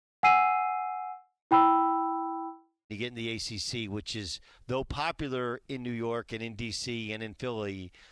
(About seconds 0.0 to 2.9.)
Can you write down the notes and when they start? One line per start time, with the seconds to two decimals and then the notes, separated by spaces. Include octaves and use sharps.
0.23 F#5 G#5 E6 C7 D#7
1.51 E4 G5 B5 E6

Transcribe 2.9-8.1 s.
you get in the ACC, which is, though popular in New York and in D.C. and in Philly,